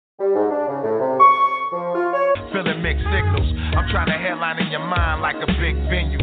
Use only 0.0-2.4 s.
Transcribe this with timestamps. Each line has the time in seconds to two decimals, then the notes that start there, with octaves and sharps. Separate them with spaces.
0.19 G3
0.35 G#2
0.50 D4
0.68 C#3
0.84 A2
0.99 C3
1.20 C#6
1.73 F3
1.95 F4
2.14 C#5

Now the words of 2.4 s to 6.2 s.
Feeling mixed signals. I'm trying to headline in your mind like a big venue.